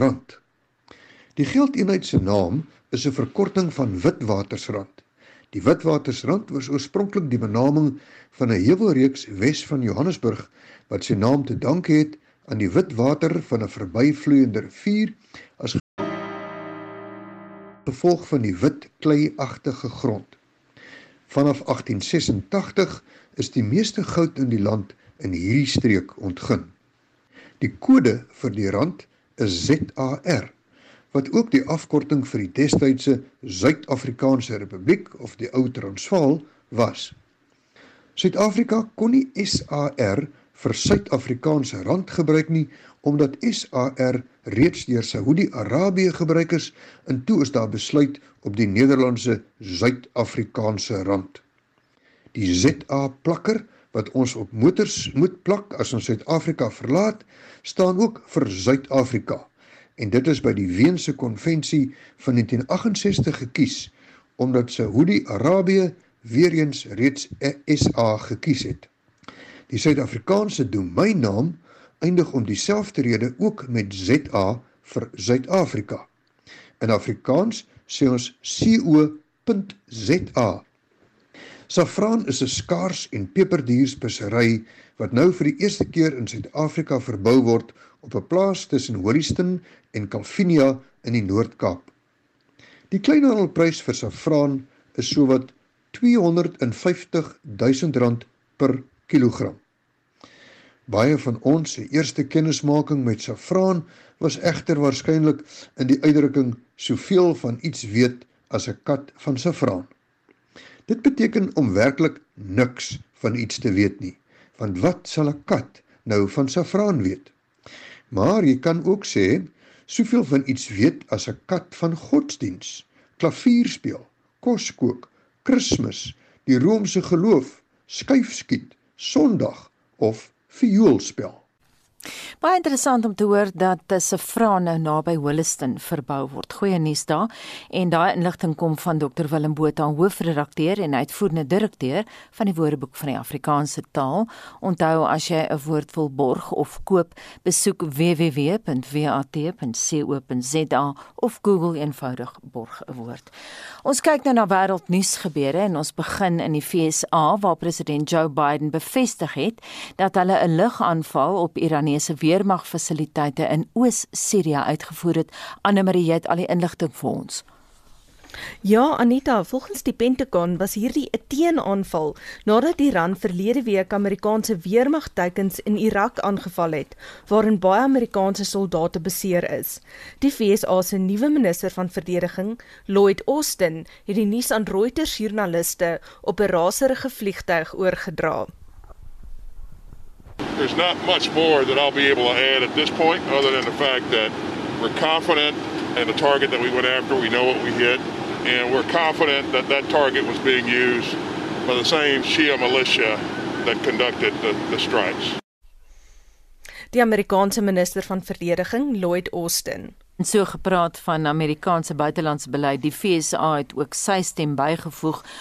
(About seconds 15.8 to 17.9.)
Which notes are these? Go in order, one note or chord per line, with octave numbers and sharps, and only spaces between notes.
A1 G3 D#4 E4